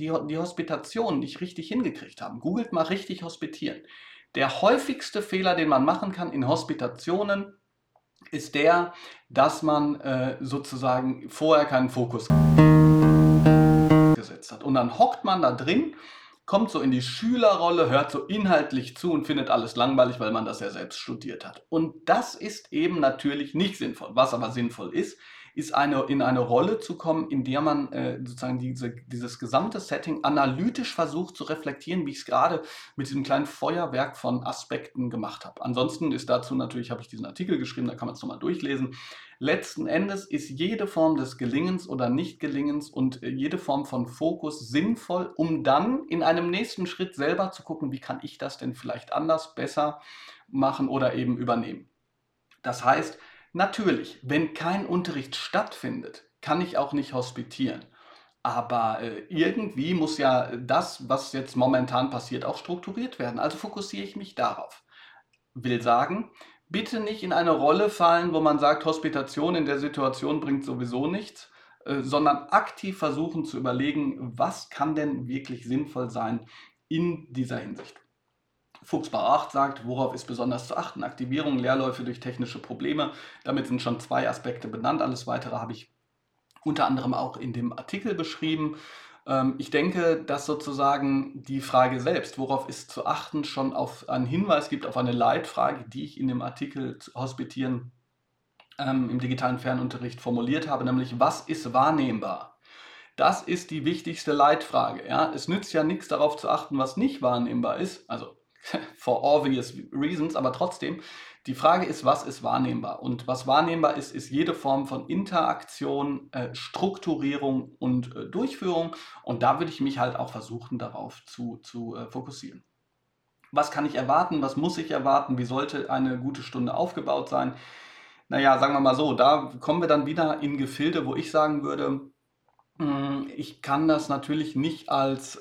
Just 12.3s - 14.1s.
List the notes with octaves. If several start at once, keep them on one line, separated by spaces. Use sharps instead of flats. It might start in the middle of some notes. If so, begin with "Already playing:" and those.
Already playing: D#2 G#3
D#3
D#2
D#3
D#3